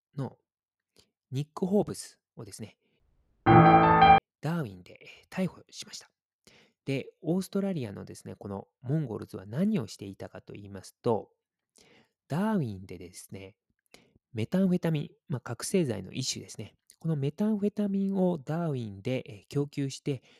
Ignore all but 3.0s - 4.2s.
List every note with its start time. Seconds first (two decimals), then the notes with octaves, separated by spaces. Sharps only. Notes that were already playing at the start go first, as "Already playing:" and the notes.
3.46 A1 A2 E3 G5
3.66 G5
3.83 A5
4.02 G5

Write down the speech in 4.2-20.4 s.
ダーウィンで逮捕しました。で、オーストラリアのですね、このモンゴルズは何をしていたかと言いますと、ダーウィンでですね、メタンフェタミン、まあ、覚醒剤の一種ですね。このメタンフェタミンをダーウィンで供給して